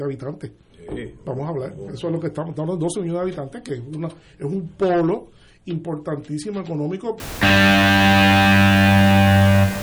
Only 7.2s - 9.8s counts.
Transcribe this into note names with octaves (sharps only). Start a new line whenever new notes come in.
G2 G3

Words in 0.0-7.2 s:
habitantes. Vamos a hablar, eso es lo que estamos, estamos hablando de 12 millones de habitantes, que es, una, es un polo importantísimo económico.